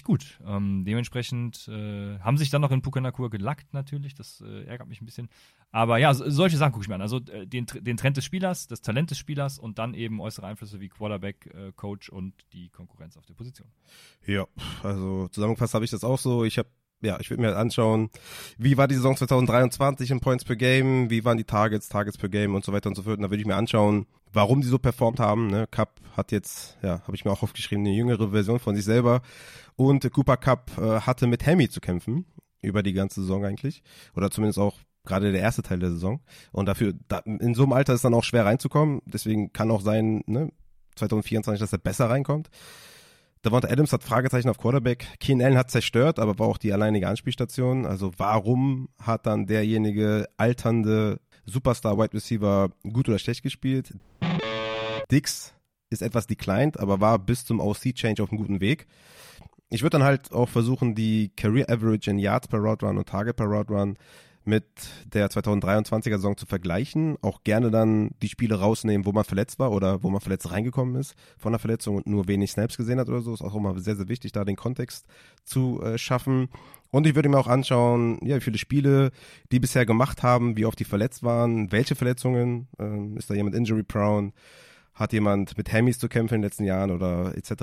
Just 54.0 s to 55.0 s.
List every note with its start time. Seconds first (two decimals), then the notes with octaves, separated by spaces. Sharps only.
54.22 E3 F#3
54.40 A4 C#5